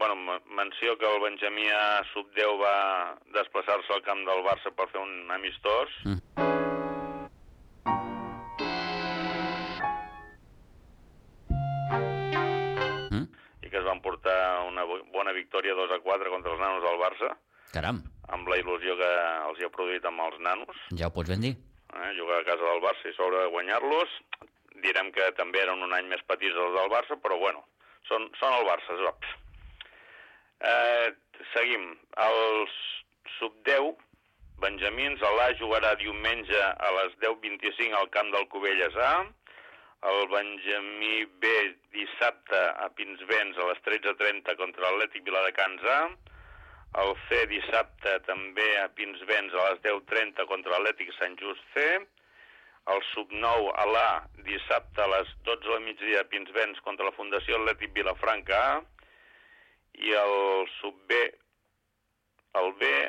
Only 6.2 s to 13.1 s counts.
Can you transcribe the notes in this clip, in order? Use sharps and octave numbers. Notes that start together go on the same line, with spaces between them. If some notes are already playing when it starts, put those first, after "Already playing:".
E3 C#4 D4 G#4 B4
G2 A#2 G5 A#5 C#6
F#2 F3 D4 E4 G#4 C5 F#5
G#5 C#6 A6
C#3 F5
A#2 G3 A#3 G4
D#4 F4 F#5
G#2 C5 F#6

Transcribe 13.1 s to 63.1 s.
-huh. i que es van portar una bona victòria 2 a 4 contra els nanos del Barça. Caram amb la il·lusió que els hi ha produït amb els nanos. Ja ho pots ben dir. Eh, jugar a casa del Barça i sobre guanyar-los. Direm que també eren un any més petits els del Barça, però bueno, són, són el Barça, zops. Eh, seguim. Els sub-10, Benjamins, l'A jugarà diumenge a les 10.25 al camp del Cubelles A, el Benjamí B dissabte a Pinsbens a les 13.30 contra l'Atlètic Viladecans A, el C dissabte també a Pinsbens a les 10.30 contra l'Atlètic Sant Just C, el sub-9 a l'A dissabte a les 12 del migdia Pinsbens contra la Fundació Atlètic Vilafranca. A, i el sub-B el B